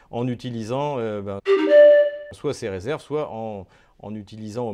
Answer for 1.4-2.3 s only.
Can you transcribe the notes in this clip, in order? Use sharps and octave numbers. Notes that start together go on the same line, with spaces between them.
G4
D#4
D5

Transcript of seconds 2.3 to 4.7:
soit ses réserves, soit en, en utilisant au